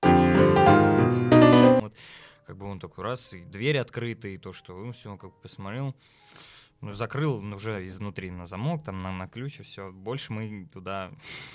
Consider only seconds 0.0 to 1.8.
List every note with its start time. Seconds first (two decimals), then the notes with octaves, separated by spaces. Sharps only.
0.03 F2 D3 F3 G4
0.35 G2 D3 F3
0.56 G4
0.66 G#2 D#3 F4
0.98 B2
1.32 B2 D#4
1.42 D4
1.52 B3
1.62 C4